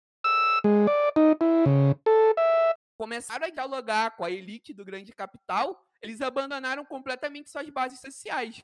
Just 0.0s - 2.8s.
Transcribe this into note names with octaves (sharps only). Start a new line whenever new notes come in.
E6
G#3
D5
D#4
E4
C#3
A4
E5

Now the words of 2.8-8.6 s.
começaram a dialogar com a elite do grande capital, eles abandonaram completamente suas bases sociais,